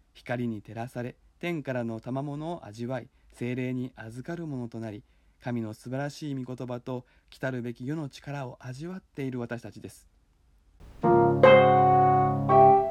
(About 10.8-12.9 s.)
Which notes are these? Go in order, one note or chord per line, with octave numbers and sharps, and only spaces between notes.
G#2 C#3 F3 A#3
G#3 F#4 C5 F#5
G4 E5 G5 C#6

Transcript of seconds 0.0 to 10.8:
光に照らされ天からの賜物を味わい精霊に預かるものとなり神の素晴らしい御言葉と来たるべき世の力を味わっている私たちです。